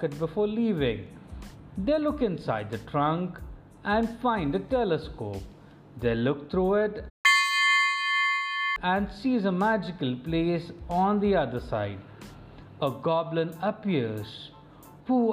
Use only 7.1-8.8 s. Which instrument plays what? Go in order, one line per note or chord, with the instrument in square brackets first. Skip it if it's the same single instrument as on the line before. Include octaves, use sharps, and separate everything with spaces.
[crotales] C#6 A6 C7 G7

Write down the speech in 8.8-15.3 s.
and sees a magical place on the other side. A goblin appears. Who